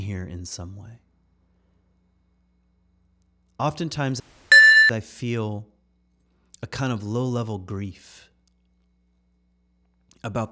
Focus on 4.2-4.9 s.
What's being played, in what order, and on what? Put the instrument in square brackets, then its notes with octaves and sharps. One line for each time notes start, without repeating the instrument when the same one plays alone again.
[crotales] A6